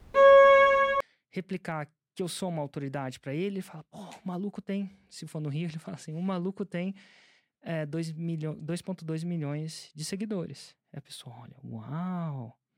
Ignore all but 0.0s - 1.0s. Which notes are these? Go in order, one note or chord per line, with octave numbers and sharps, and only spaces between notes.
C#5